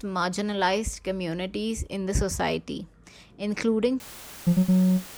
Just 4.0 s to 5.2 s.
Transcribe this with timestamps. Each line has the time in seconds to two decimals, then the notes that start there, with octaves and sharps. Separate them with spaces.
4.47 F3
4.57 F#3
4.68 F#3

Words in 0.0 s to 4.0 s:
marginalized communities in the society, including